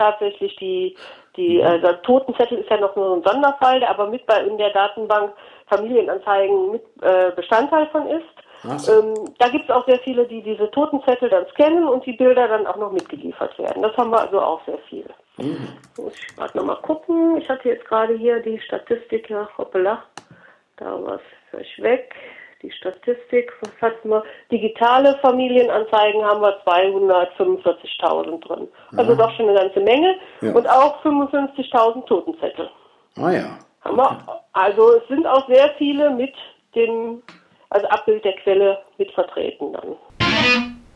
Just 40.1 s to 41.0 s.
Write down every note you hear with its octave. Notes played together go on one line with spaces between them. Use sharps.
F4
C#3
A3
D#4
B3